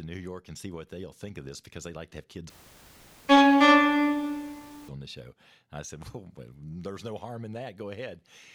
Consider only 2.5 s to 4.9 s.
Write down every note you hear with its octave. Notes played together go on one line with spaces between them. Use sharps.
C#4
D4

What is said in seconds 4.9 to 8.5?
on the show. I said, Well, there's no harm in that. Go ahead.